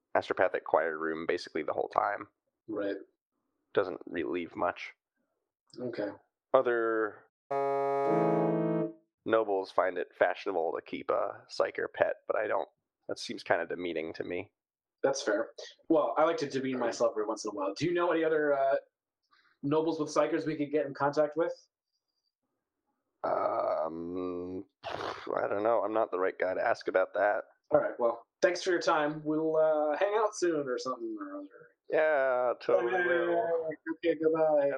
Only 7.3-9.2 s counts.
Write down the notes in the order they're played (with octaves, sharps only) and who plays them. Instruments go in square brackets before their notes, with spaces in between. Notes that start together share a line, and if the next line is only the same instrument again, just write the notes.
[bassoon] C#3
[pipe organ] E3 A3 D#4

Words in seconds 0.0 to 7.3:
astropathic choir room basically the whole time. Right. Doesn't really leave much. Okay. Other